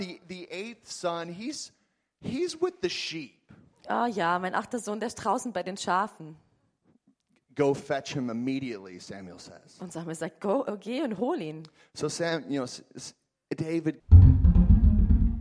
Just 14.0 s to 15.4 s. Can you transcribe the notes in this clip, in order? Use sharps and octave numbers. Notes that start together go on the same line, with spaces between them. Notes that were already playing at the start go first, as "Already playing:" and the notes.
F2
C3
E3
F3
A#3
G#3
A#3
A#3
A#3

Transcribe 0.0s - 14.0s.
the, the eighth son, he's, he's with the sheep. Ah ja, mein achter Sohn, der ist draußen bei den Schafen. Go fetch him immediately, Samuel says. Und Samuel sagt, go, oh, geh und hol ihn. So Sam, you know, David